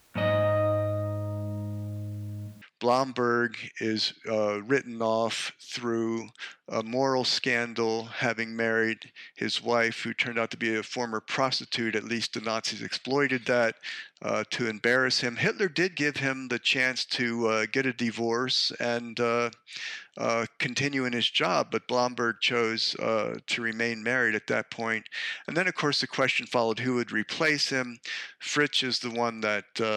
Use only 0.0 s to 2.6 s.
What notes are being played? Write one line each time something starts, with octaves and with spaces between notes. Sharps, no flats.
G#2 G#3 D#5